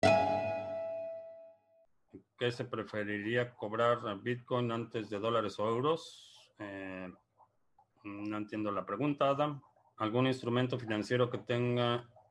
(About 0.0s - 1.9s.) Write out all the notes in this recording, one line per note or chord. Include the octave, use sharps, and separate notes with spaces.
E5 F5 G#5